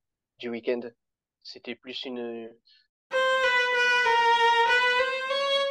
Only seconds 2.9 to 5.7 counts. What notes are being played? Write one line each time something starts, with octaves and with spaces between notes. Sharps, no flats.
C5
B4
B4
A#4
B4
C5
C#5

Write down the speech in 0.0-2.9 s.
du week-end. C'était plus une,